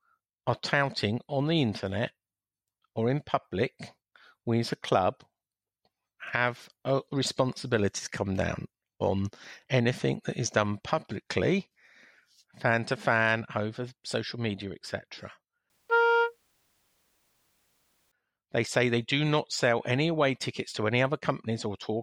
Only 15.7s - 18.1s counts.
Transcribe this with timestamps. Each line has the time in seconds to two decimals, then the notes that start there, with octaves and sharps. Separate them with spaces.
15.91 A#4